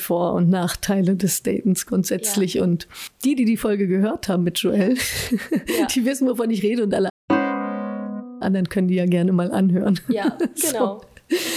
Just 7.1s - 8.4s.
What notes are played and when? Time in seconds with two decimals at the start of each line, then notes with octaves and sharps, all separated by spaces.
7.30 G#3 B3 C#4 C5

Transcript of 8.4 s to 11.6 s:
anderen können die ja gerne mal anhören. Ja, genau. so,